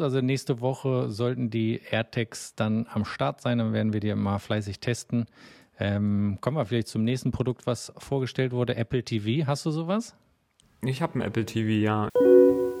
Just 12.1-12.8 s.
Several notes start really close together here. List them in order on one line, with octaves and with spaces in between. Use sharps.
B4 C#4 F#4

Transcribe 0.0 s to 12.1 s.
Also nächste Woche sollten die AirTags dann am Start sein. Dann werden wir die mal fleißig testen. Ähm, kommen wir vielleicht zum nächsten Produkt, was vorgestellt wurde, Apple TV. Hast du sowas? Ich habe ein Apple TV, ja.